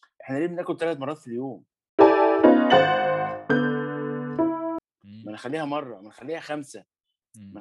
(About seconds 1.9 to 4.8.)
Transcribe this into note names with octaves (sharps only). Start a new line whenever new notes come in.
E4 G4 A4 D5 G#5 A5
B3 C#4 D#4 F4 B4
G#1 C5 F#5 A6 F#7
D3 B3 G6
E4